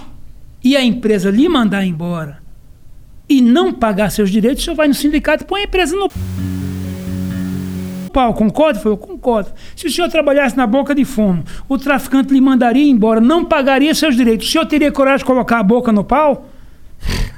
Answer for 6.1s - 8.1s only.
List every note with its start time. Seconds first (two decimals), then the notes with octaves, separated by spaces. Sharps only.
6.15 F#2
6.38 F#2
6.61 C#3
6.85 F#3
7.07 F#2
7.30 F#2
7.53 C#3
7.76 F#3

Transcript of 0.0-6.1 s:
e a empresa lhe mandar embora e não pagar seus direitos, o senhor vai no sindicato e põe a empresa no